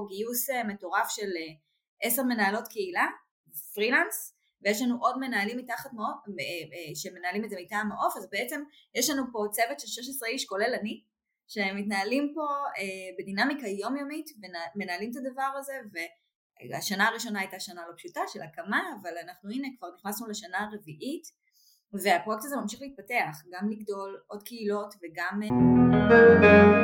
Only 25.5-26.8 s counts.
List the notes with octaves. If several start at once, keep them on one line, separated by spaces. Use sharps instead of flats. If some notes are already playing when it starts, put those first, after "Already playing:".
Already playing: B2
E2
B3
G#3
E3 A#3
F#2
F#2 G#3
A#3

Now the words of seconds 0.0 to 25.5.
גיוס אה, מטורף של אה, עשר מנהלות קהילה, פרילנס, ויש לנו עוד מנהלים מתחת מעוף, אה, שמנהלים את זה מטעם מעוף, אז בעצם יש לנו פה צוות של 16 איש כולל אני, שמתנהלים פה בדינמיקה יומיומית ומנהלים את הדבר הזה והשנה הראשונה הייתה שנה לא פשוטה של הקמה אבל אנחנו הנה כבר נכנסנו לשנה הרביעית והפרויקט הזה ממשיך להתפתח גם לגדול עוד קהילות וגם